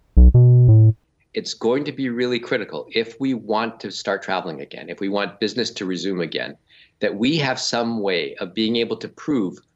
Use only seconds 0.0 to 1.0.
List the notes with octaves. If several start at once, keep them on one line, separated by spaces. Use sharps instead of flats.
B1
B2
A2